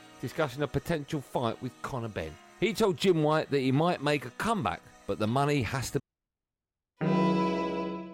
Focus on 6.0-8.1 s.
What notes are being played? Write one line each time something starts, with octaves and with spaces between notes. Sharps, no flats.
C#2 D#3 F#3 E4 B4